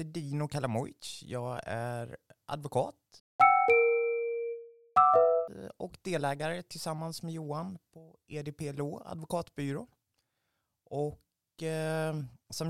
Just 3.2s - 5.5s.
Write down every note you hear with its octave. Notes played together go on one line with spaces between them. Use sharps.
F#5 G5 E6 C#7
A#4 D7
F#5 D6 E6
B4 E5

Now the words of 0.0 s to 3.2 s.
Dino Kalamovic. Jag är advokat